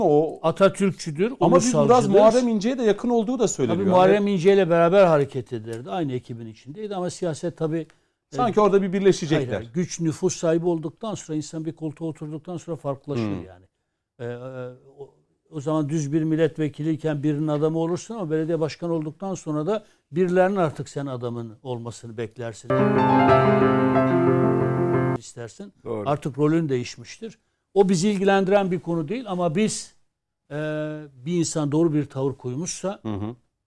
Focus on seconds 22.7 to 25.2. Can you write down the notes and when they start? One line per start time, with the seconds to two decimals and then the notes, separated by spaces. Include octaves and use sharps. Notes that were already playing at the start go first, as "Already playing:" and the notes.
Already playing: C3 D5
22.79 G#3
22.95 C3 A5
23.09 C4 G#5
23.19 F5
23.28 C3 E5
23.45 G#3
23.61 C3
23.79 C4
23.94 C3 E5
24.11 F3
24.27 C3
24.44 A3
24.60 C3
24.77 F3
24.93 C3